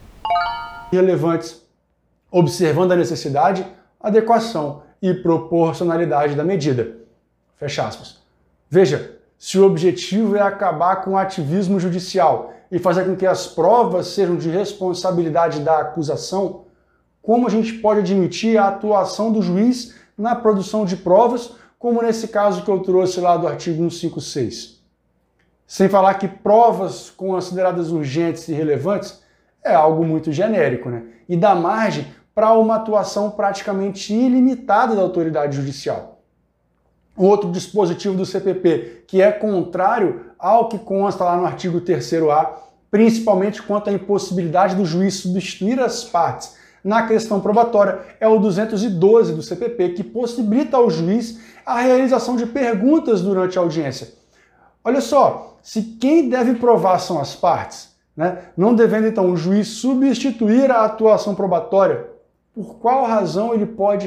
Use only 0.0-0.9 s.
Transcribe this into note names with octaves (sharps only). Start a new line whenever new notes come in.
A5
F5
D#6
F6
A#5